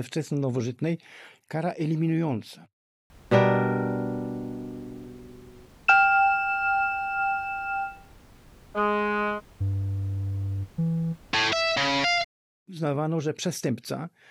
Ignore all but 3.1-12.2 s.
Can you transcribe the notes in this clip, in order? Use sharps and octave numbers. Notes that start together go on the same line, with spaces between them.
B2 G3 D4 A#4
G5 F6 E7
G#3
G2
E3
A2
E5
C#3
F5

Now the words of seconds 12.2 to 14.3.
Uznawano, że przestępca